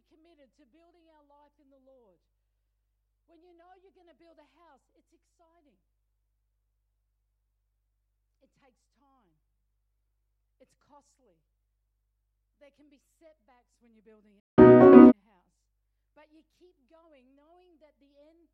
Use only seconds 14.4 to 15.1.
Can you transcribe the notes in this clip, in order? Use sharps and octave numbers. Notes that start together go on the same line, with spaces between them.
B2 B3 D#4
C#4 F#4
B3 D#4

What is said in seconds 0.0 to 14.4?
committed to building our life in the Lord. When you know you're going to build a house, it's exciting. It takes time, it's costly. There can be setbacks when you're building